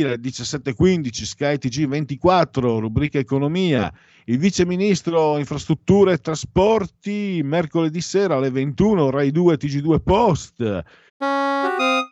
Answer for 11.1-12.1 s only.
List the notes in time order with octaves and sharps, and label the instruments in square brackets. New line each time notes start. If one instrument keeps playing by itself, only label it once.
[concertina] C#4
[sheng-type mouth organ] F#4 G4
[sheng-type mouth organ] C4 F5 [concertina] D#6